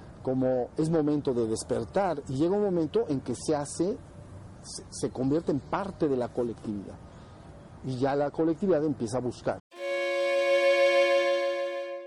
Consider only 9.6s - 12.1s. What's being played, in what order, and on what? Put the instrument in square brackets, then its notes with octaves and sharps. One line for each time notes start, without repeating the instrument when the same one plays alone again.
[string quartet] F4 C#5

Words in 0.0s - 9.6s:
Como es momento de despertar y llega un momento en que se hace, se convierte en parte de la colectividad y ya la colectividad empieza a buscar